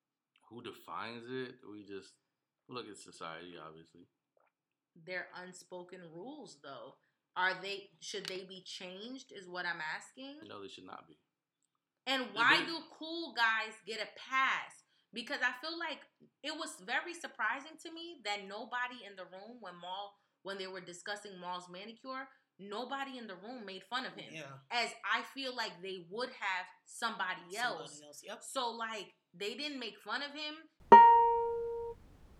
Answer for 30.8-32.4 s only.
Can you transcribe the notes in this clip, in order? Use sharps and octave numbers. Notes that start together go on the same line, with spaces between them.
A#4